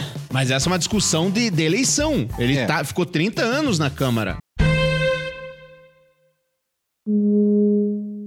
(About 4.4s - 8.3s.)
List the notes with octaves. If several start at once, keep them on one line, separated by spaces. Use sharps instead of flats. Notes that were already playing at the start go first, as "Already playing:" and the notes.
D#3 C5
G#3